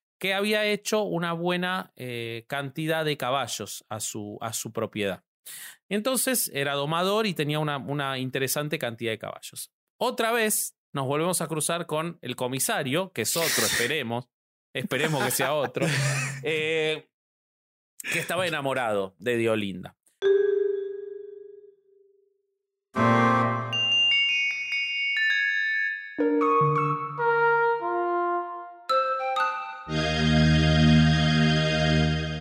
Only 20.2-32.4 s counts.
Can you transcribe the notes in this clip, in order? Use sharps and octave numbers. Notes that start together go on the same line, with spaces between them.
G4 G#4
A#2 A3 C4 G4
F7
F7
C#7
D#7
C#7
C#7
A6
G#6
D4 A#4
C#6 D#6
D3
C#6 E6
A#4
F4
C5 E6
G5
A5 D#6 F#6
D#2 D#5 F5 G6 G#6